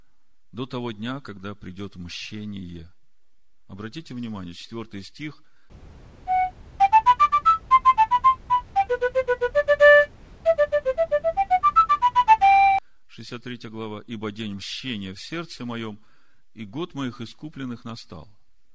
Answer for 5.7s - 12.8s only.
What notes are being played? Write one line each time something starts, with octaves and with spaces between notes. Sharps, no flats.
F#5
G5
A5
B5
D6
D6
E6
C6
C6
A5
B5
C6
B5
G5
B4
B4
C5
B4
B4
D5
D5
D5
E5
D5
D5
C5
E5
D5
E5
G5
F#5
D6
E6
D6
B5
B5
A5
G5